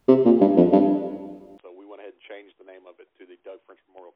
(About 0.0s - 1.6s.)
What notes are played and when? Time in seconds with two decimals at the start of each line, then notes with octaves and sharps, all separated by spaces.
0.08 C3
0.25 A#2
0.41 G2
0.57 F2
0.73 G2